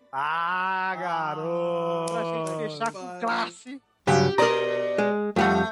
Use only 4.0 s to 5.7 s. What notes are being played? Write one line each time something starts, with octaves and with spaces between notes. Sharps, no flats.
G2 C#3 F#3 G4
B2 A#4 D5 D#5 A#5
G#3
F2 G3 A3 F#5